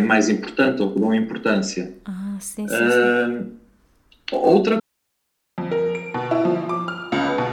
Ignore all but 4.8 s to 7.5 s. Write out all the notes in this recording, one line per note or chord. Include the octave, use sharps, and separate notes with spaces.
F2
A#4
D7
B2
E4
F3
D6
F6
C#2
B3
B2